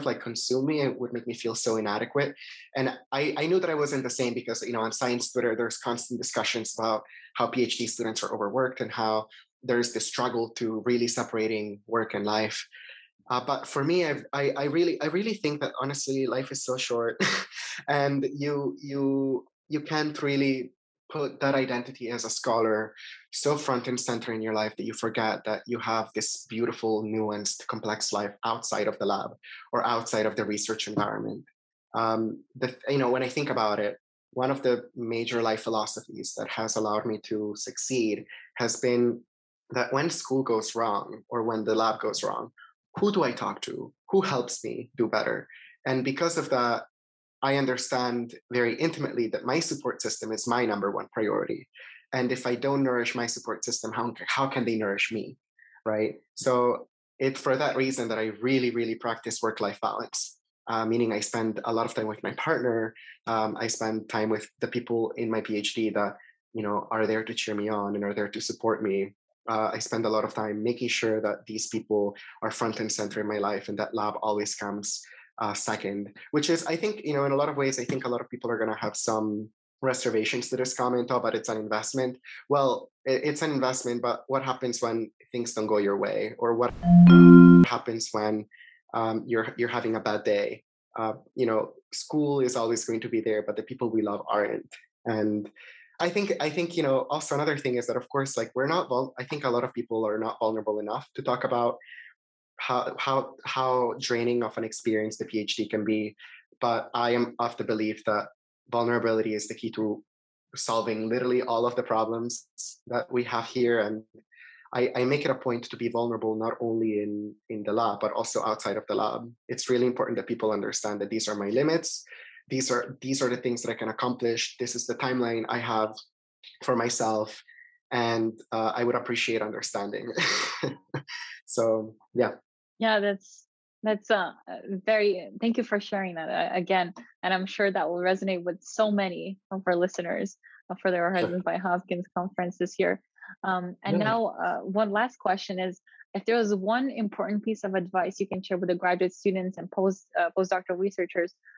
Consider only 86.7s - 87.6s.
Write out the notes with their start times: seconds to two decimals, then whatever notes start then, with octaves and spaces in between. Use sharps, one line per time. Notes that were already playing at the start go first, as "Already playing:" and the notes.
86.83 F3
87.07 C4 F4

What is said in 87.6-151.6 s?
happens when um, you're you're having a bad day? Uh, you know, school is always going to be there, but the people we love aren't. And I think I think you know also another thing is that of course like we're not vul- I think a lot of people are not vulnerable enough to talk about how how how draining of an experience the PhD can be. But I am of the belief that vulnerability is the key to solving literally all of the problems that we have here. And I, I make it a point to be vulnerable not only in in the lab but also outside of the lab. It's really important that people understand that these are my limits. These are these are the things that I can accomplish. This is the timeline I have for myself and uh, I would appreciate understanding. so yeah, yeah, that's that's uh, very. Thank you for sharing that uh, again, and I'm sure that will resonate with so many of our listeners uh, for the Horizons sure. by Hopkins conference this year. Um, and yeah. now, uh, one last question is: If there was one important piece of advice you can share with the graduate students and post uh, postdoctoral researchers